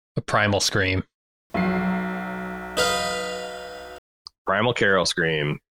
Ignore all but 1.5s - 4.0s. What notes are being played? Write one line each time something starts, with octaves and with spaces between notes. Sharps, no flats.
B1 F#3 C7
D#4 B4 F5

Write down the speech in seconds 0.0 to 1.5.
a primal scream.